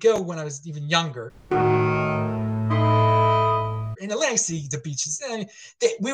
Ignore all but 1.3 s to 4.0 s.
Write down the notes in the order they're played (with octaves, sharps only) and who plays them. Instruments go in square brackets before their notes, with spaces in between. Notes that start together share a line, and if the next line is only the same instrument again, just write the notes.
[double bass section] A2 [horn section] D#3 [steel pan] F#4
[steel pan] D#4 B5 C6 [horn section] E4 A4 D#5